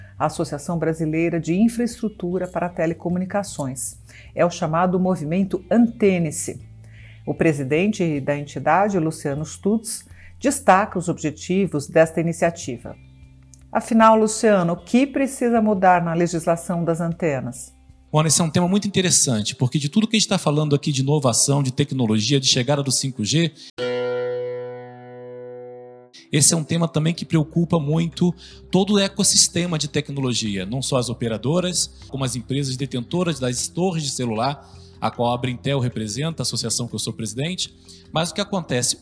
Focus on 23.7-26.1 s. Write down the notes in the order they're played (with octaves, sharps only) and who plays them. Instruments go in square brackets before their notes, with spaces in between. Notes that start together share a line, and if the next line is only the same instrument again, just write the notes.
[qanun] B2 A#4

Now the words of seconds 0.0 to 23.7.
a Associação Brasileira de Infraestrutura para Telecomunicações. É o chamado movimento Antênice. O presidente da entidade, Luciano Stutz, destaca os objetivos desta iniciativa. Afinal, Luciano, o que precisa mudar na legislação das antenas? Bom, esse é um tema muito interessante, porque de tudo que a gente está falando aqui de inovação, de tecnologia, de chegada do 5G,